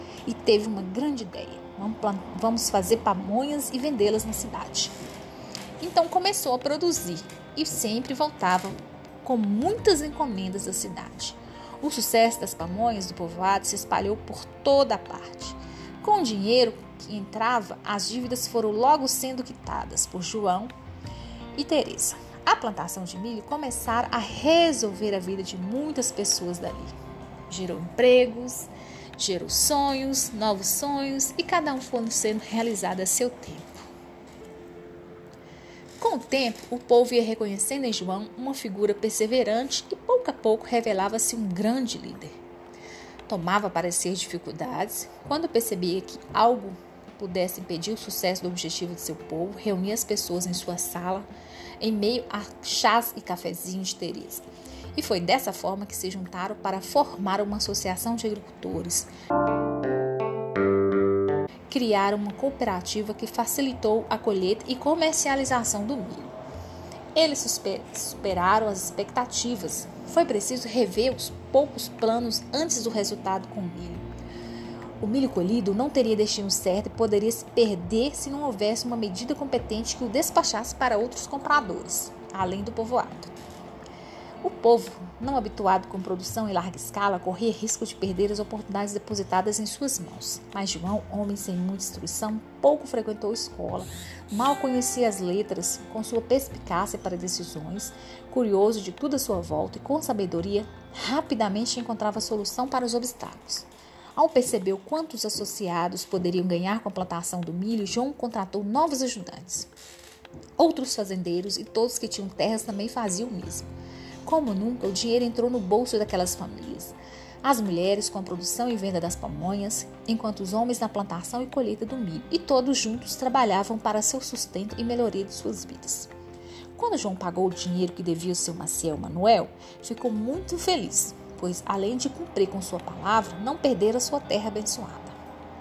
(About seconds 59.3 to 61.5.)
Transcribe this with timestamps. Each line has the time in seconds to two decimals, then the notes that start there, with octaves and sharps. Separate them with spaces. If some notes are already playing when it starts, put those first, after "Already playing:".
Already playing: C2 D4 F4
59.47 A3
59.83 C3
60.20 A3
60.56 G2
60.92 G2
61.28 D3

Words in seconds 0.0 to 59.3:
e teve uma grande ideia. Vamos fazer pamonhas e vendê-las na cidade. Então começou a produzir e sempre voltava com muitas encomendas da cidade. O sucesso das pamonhas do povoado se espalhou por toda a parte. Com o dinheiro que entrava, as dívidas foram logo sendo quitadas por João e Teresa. A plantação de milho começara a resolver a vida de muitas pessoas dali gerou empregos, gerou sonhos, novos sonhos e cada um foi sendo realizado a seu tempo. Com o tempo, o povo ia reconhecendo em João uma figura perseverante e pouco a pouco revelava-se um grande líder. Tomava parecer dificuldades, quando percebia que algo pudesse impedir o sucesso do objetivo de seu povo, reunia as pessoas em sua sala, em meio a chás e cafezinhos de Teresa e foi dessa forma que se juntaram para formar uma associação de agricultores,